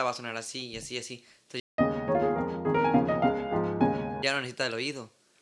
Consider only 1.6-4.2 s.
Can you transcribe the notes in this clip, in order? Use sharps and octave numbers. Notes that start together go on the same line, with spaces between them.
D#2 C#3 G#3 D#5
D#2 D#3 G#3 C#5
F4
G#4
F2 F3 G#3 A#4
F2 D#3 G#3 G#4
A#4
G#5
D#2 C#3 F3 F5
D#5
C#2 C#3 G#3 F5
G#2 F3 G#3
D#2 C#3 G#3 G#5